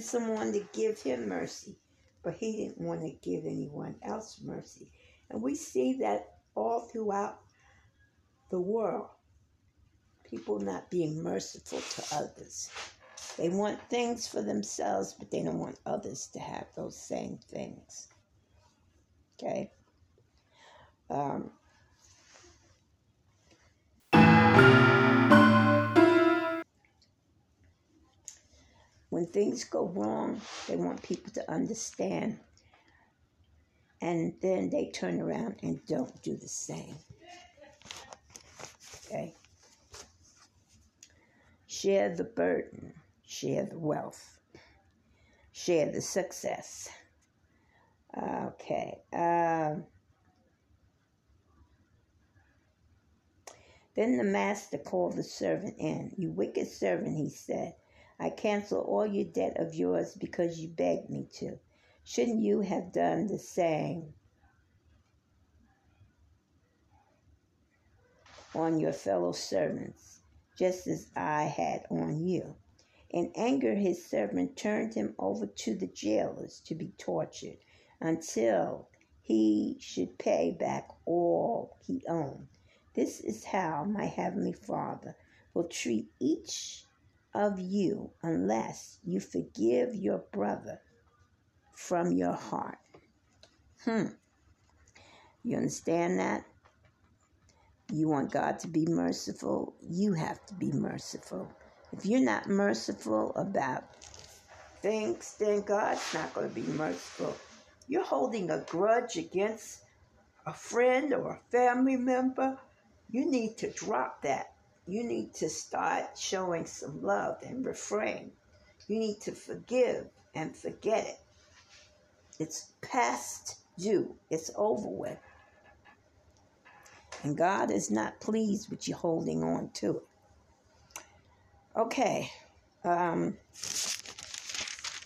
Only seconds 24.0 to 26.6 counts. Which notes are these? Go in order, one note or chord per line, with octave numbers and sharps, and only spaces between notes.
F#2 A2 E3 G#5 E7
A#1 C3 F6
A2 D4 C6 F#6
E4 F4